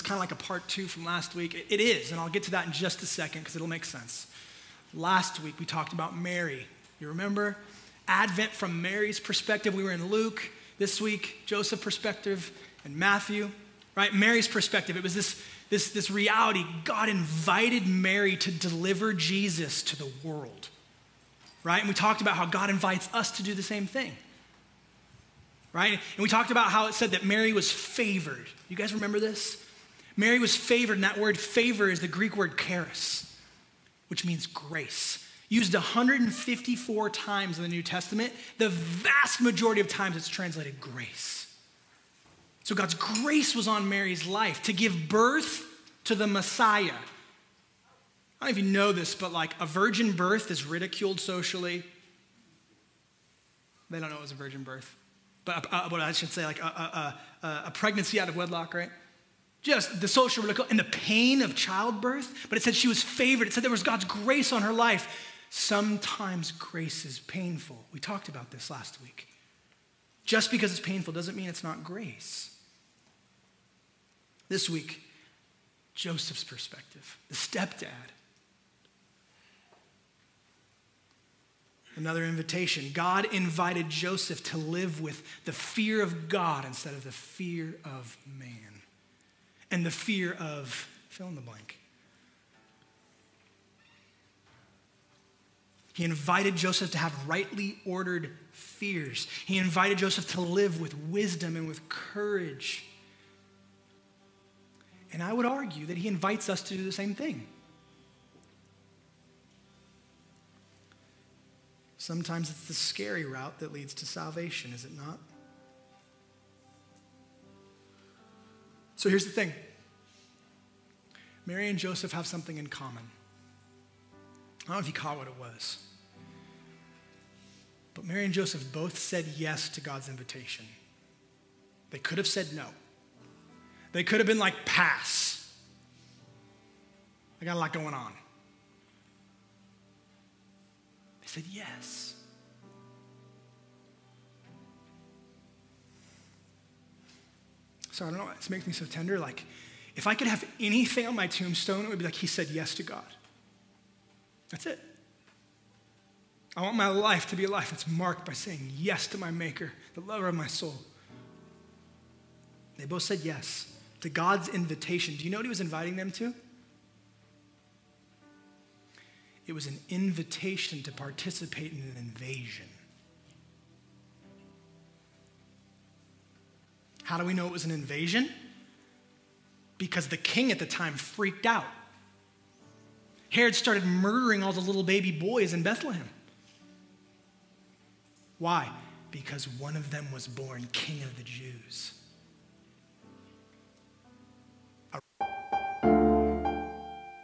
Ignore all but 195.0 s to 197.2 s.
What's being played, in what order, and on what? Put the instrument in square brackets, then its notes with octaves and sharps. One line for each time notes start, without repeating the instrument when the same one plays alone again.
[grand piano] G5
G5
D2 D3 F3 A3 F5
G5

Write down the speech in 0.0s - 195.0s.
kind of like a part two from last week. It is, and I'll get to that in just a second because it'll make sense. Last week we talked about Mary. You remember? Advent from Mary's perspective. We were in Luke. This week, Joseph perspective and Matthew. Right? Mary's perspective. It was this, this, this reality. God invited Mary to deliver Jesus to the world. Right? And we talked about how God invites us to do the same thing right? And we talked about how it said that Mary was favored. You guys remember this? Mary was favored, and that word favor is the Greek word charis, which means grace. Used 154 times in the New Testament. The vast majority of times it's translated grace. So God's grace was on Mary's life to give birth to the Messiah. I don't know if you know this, but like a virgin birth is ridiculed socially. They don't know it was a virgin birth but uh, what I should say, like a, a, a, a, pregnancy out of wedlock, right? Just the social and the pain of childbirth. But it said she was favored. It said there was God's grace on her life. Sometimes grace is painful. We talked about this last week. Just because it's painful doesn't mean it's not grace. This week, Joseph's perspective, the stepdad. Another invitation. God invited Joseph to live with the fear of God instead of the fear of man and the fear of fill in the blank. He invited Joseph to have rightly ordered fears. He invited Joseph to live with wisdom and with courage. And I would argue that he invites us to do the same thing. Sometimes it's the scary route that leads to salvation, is it not? So here's the thing Mary and Joseph have something in common. I don't know if you caught what it was. But Mary and Joseph both said yes to God's invitation. They could have said no. They could have been like, pass. I got a lot going on. They said yes. So I don't know, this makes me so tender. Like, if I could have anything on my tombstone, it would be like, he said yes to God. That's it. I want my life to be a life that's marked by saying yes to my Maker, the lover of my soul. They both said yes to God's invitation. Do you know what he was inviting them to? It was an invitation to participate in an invasion. How do we know it was an invasion? Because the king at the time freaked out. Herod started murdering all the little baby boys in Bethlehem. Why? Because one of them was born king of the Jews. A